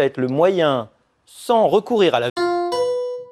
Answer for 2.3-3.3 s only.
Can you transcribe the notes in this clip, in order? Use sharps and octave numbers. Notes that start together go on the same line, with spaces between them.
F4
B4